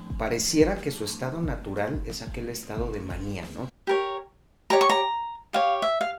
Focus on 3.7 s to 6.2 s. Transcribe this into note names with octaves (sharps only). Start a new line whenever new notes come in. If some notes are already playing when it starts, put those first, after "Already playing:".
G4 A#4 C#5
G4 C#5 A#5
C#6
A#5
G4 C#5 F5
E5
F5